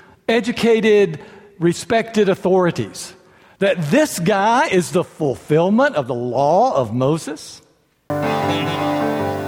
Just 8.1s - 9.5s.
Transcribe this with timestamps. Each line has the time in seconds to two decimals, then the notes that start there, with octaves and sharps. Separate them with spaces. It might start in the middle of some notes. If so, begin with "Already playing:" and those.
Already playing: G2 D3 D4
8.23 F2 A3
8.42 G2
8.49 E3
8.62 D3 E3
8.74 F2
8.81 D4
9.01 A3
9.19 G2